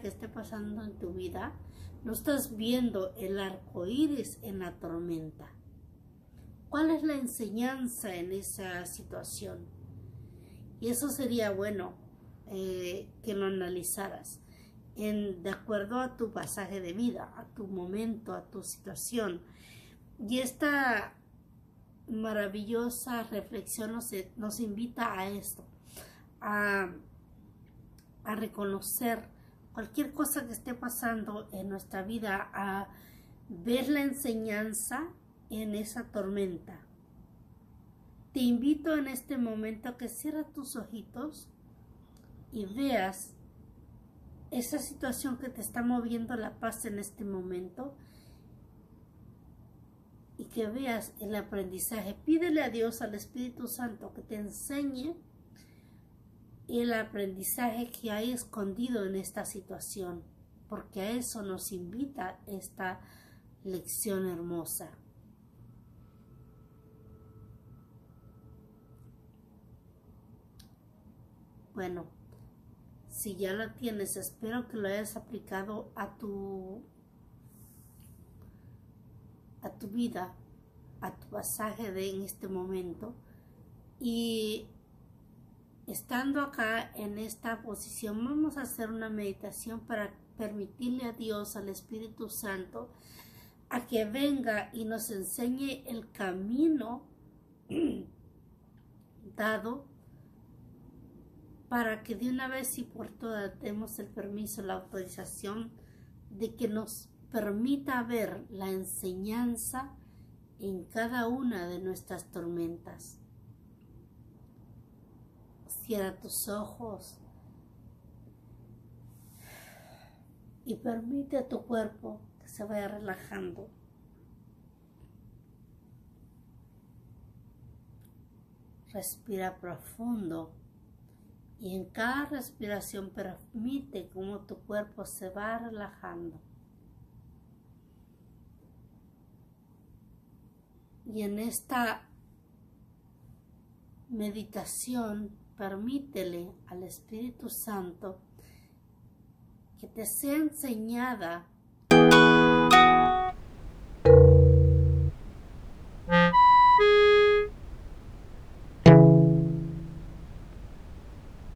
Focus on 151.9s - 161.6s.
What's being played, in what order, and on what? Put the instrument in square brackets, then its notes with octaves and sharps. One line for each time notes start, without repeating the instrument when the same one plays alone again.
[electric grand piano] E3 B3 G#4 [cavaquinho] G5
[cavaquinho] B4 C#6
F#4 D#6
[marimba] E2 C#3 A#4 B4
[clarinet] F3
B5
G#4
[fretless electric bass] C#3 E3